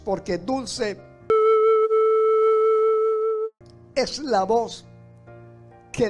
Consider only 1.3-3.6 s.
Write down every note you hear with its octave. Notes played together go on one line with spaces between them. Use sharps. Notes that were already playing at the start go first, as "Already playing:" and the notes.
Already playing: A4
A4